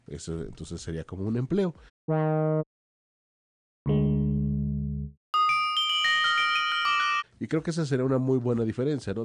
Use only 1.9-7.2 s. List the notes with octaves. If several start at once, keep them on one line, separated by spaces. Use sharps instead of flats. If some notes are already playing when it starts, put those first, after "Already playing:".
D#3
D2 D3 G#3
D#6
D7
G7
F#7
A#6
F6
D7
D#7
F6
D6
F#6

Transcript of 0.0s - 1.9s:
Eso entonces sería como un empleo.